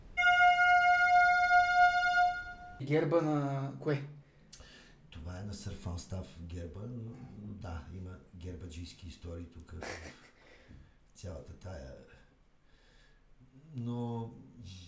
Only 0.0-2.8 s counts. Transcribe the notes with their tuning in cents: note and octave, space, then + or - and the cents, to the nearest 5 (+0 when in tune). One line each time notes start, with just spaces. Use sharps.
F5 +40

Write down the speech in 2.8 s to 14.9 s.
герба на кое? Това е на Сър Фалстав герба, но, да, има гербаджийски истории тук в цялата тая. Но